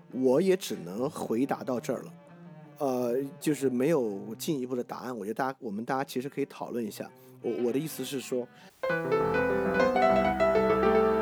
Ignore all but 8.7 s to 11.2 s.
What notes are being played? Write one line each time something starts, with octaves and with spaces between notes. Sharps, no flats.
C5
E3 B4
C3
A4
E1
C4 B4
G3
B1
B4
B3 C5
G3 F#5
E5
C2
E5
C2 F#5
G3 E5
C2 A4
C2 A4
A3 G4
A4